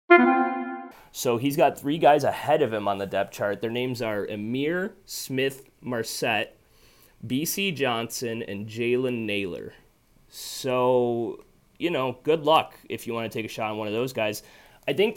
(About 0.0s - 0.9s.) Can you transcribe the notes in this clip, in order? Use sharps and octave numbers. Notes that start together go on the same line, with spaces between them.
F4
B3
C4